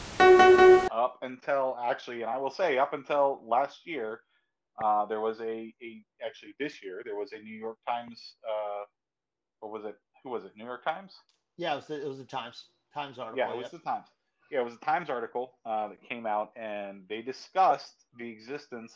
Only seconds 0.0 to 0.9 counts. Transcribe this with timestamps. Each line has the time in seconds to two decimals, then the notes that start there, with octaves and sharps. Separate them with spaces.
0.20 F#4
0.39 F#4
0.58 F#4